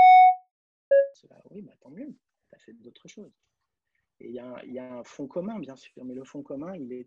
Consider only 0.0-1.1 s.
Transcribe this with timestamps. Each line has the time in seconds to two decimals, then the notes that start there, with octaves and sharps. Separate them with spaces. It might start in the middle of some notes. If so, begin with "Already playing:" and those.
Already playing: F#5
0.91 C#5